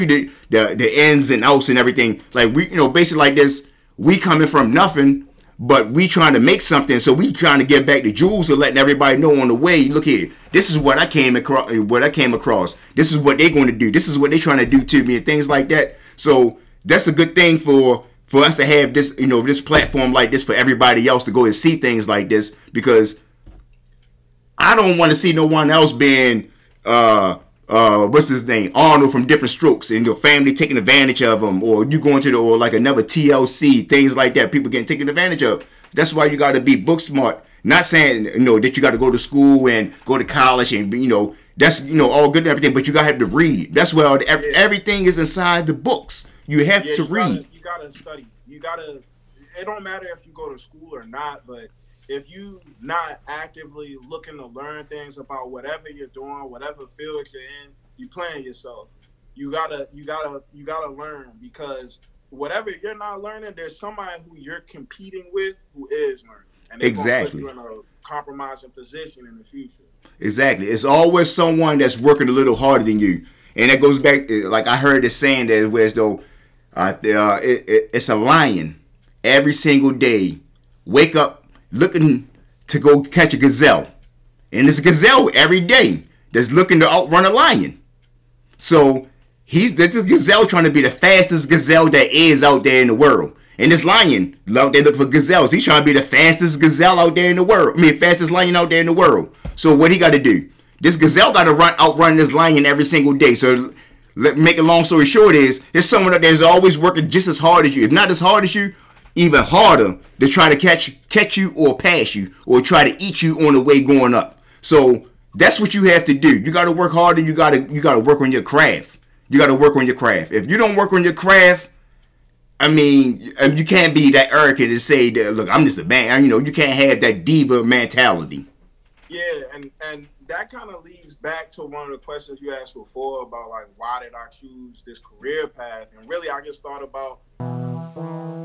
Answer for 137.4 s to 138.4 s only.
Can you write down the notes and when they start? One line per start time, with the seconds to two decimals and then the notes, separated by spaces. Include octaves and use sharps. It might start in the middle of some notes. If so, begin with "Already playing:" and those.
Already playing: B2 E3
137.96 D#3 E3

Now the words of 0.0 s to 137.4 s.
the, the the ins and outs and everything like we you know basically like this we coming from nothing but we trying to make something, so we trying to get back the jewels and letting everybody know on the way. Look here, this is what I came across. What I came across. This is what they're going to do. This is what they're trying to do to me, and things like that. So that's a good thing for for us to have this, you know, this platform like this for everybody else to go and see things like this because I don't want to see no one else being uh uh what's his name Arnold from Diff'rent Strokes and your family taking advantage of him or you going to the or like another TLC things like that people getting taken advantage of. That's why you got to be book smart. Not saying you know that you got to go to school and go to college and you know that's you know all good and everything, but you got to have to read. That's where the, everything is inside the books. You have Yeah, to you read. Gotta, gotta study. You gotta. It don't matter if you go to school or not, but if you not actively looking to learn things about whatever you're doing, whatever field you're in, you playing yourself. You gotta, you gotta, you gotta learn because whatever you're not learning, there's somebody who you're competing with who is learning, and Exactly. put you in a compromising position in the future. Exactly. It's always someone that's working a little harder than you, and that goes back. To, like I heard this saying that where as though uh, uh, it, it, it's a lion every single day. Wake up looking to go catch a gazelle, and it's a gazelle every day that's looking to outrun a lion. So he's this gazelle trying to be the fastest gazelle that is out there in the world. And this lion out there looking for gazelles. He's trying to be the fastest gazelle out there in the world. I mean, fastest lion out there in the world. So what he got to do? This gazelle got to run outrun this lion every single day. So let make a long story short is it's someone there that's always working just as hard as you, if not as hard as you, even harder to try to catch catch you or pass you or try to eat you on the way going up. So that's what you have to do. You got to work harder. You got to you got to work on your craft. You got to work on your craft. If you don't work on your craft, I mean, um, you can't be that arrogant and say that. Look, I'm just a man. You know, you can't have that diva mentality. Yeah, and and that kind of leads back to one of the questions you asked before about like why did I choose this career path? And really, I just thought about